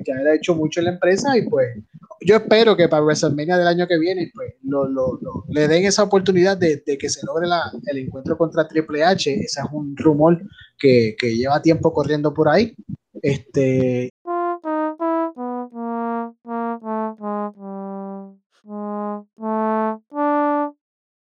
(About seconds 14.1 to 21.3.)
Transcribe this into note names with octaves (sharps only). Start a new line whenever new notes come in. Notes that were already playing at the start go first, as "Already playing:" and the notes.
F4
D#4
E4
B3
A#3
A#3
A3
G#3
G3
G#3
A3
D4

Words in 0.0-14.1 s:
ya ha hecho mucho en la empresa y pues yo espero que para WrestleMania del año que viene, pues lo, lo, le den esa oportunidad de, de que se logre la, el encuentro contra Triple H, ese es un rumor que, que lleva tiempo corriendo por ahí, este,